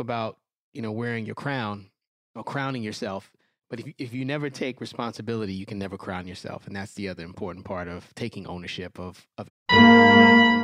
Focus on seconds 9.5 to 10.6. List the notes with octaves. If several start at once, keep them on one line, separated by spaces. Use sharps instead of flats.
G#2 A#3 B5